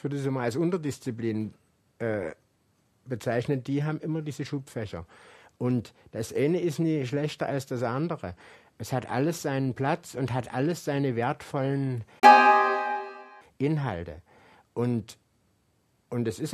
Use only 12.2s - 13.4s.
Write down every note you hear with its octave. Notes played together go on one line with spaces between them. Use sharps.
G4 C5 D#5 G#5